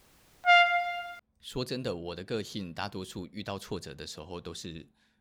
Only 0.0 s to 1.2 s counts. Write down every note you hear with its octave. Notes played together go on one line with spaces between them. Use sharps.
F5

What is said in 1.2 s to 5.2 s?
说真的，我的个性大多数遇到挫折的时候都是